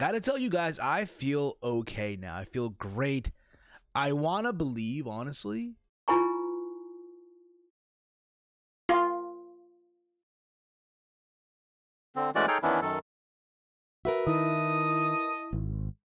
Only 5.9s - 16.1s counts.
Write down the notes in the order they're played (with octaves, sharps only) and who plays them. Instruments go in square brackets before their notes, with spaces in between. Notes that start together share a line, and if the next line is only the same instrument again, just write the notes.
[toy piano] E4 F4 B4 G#5 A#5 C#6
[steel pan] F4
[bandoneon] D3 C4
E3 G#3 A3 C#4 F#4 D5
D#4 G#4 A4 C#5 G5 F6
D#3 E3 B3 C#4 D4 E4
F#2 D#3 A4
[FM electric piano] F#4 [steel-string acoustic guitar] A#4 B4 E5
[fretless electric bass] D#3 [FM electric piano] E4 [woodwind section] D#5 A5 D#6
[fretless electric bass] G#1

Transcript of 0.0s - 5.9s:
gotta tell you guys, I feel okay now. I feel great. I wanna believe, honestly,